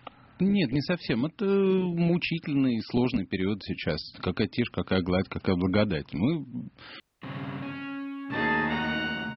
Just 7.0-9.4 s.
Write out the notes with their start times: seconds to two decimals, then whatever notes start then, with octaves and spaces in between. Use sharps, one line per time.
7.23 G2 C#3 C4
7.62 C#4
8.30 D#2 C3 A3 D#4 F#4 G#4 A5
8.68 F#5 A#5